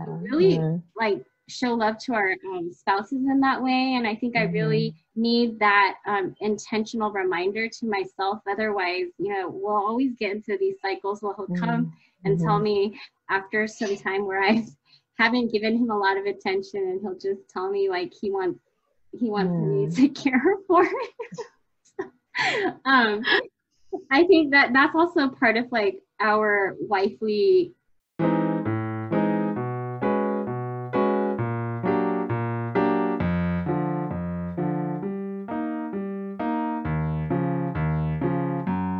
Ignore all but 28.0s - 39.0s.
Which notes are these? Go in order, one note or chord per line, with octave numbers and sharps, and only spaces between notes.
E3 G#3 C4 D#4
A2
E3 G#3 C4 D#4
B2
G#3 C#4 F#4 B4
B2
G#3 C#4 F#4 B4
A#2
F#3 A#3 D4 G4
A#2
F#3 A#3 D4 G4
F2
D3 F3
F2
D3 F3
G3
A#3 D#4
G3
A#3 D#4
D#2
C#3 F3
D#2
C#3 F3
F#2